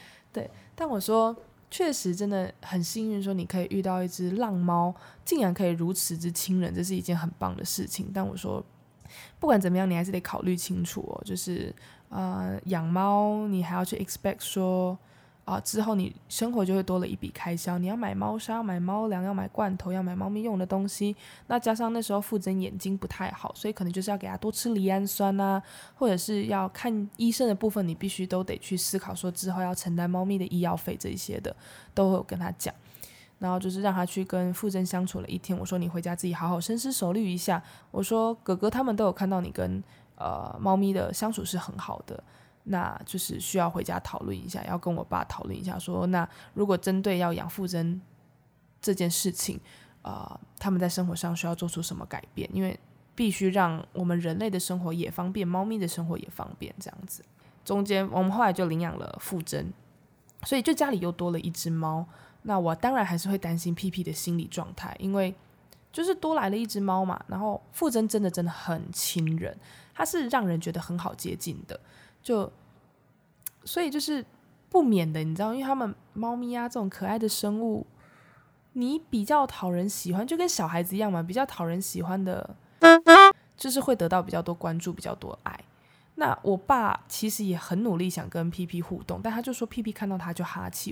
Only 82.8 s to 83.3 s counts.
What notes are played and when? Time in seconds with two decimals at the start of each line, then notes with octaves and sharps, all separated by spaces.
82.83 E4
83.08 E4
83.16 G4